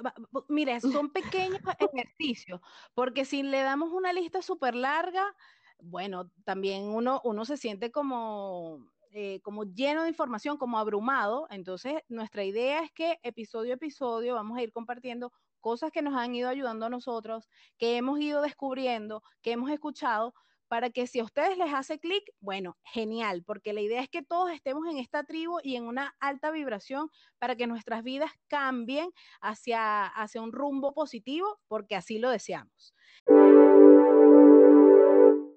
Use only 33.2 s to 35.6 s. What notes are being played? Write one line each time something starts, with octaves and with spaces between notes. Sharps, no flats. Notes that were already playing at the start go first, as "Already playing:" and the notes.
D4 G4 A4 B4 C#5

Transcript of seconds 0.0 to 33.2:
mire, son pequeños ejercicios, porque si le damos una lista súper larga, bueno, también uno, uno se siente como, eh, como lleno de información, como abrumado. Entonces, nuestra idea es que episodio a episodio vamos a ir compartiendo cosas que nos han ido ayudando a nosotros, que hemos ido descubriendo, que hemos escuchado, para que si a ustedes les hace clic, bueno, genial, porque la idea es que todos estemos en esta tribu y en una alta vibración para que nuestras vidas cambien hacia, hacia un rumbo positivo, porque así lo deseamos.